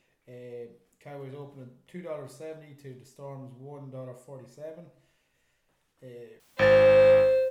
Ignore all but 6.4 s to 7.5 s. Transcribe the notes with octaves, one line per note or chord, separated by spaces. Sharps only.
G#1 C5 A6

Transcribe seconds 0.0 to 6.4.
Uh, Cowboys open at two dollars seventy to the Storm's one dollar forty seven. Uh,